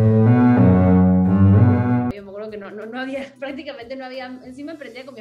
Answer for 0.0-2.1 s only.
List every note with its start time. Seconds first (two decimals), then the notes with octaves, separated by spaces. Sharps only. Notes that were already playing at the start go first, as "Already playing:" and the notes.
Already playing: A2
0.26 B2
0.58 F#2
1.25 G2
1.58 B2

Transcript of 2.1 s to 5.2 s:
Yo me acuerdo que no, no, no había, prácticamente no había, encima emprendía con mi